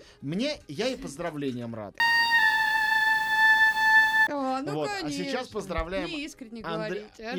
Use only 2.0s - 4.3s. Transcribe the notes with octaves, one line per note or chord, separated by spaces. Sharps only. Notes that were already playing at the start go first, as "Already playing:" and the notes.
Already playing: A#5
A5
A5
A5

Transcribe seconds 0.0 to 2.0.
мне, я и поздравлениям рад.